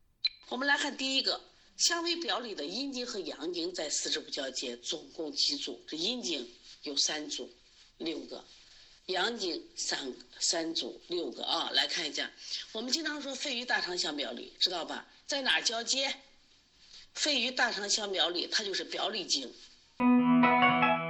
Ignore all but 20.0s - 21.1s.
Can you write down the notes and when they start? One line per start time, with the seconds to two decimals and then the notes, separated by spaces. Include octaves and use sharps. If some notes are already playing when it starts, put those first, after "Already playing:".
Already playing: B3
20.19 E3
20.43 B3 B4 E5
20.62 C#5 F#5
20.69 E3
20.82 E5 G#5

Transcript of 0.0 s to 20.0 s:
我们来看第一个，相为表里的阴经和阳经在四肢部交接，总共几组？这阴经有三组，六个；阳经三三组，六个啊。来看一下，我们经常说肺与大肠相表里，知道吧？在哪交接？肺与大肠相表里，它就是表里经。